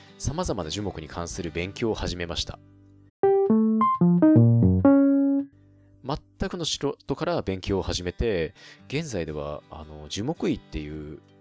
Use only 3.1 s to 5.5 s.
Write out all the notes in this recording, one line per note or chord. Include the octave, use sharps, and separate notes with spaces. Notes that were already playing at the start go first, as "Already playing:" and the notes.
G4
A3
C6
F3
D#4
A#2
F#2
C#4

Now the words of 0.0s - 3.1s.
様々な樹木に関する勉強を始めました。